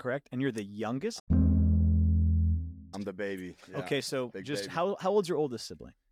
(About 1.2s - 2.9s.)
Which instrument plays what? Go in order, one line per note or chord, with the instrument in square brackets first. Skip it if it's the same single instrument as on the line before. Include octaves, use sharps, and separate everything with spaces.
[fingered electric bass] E2 G#3 B3 C4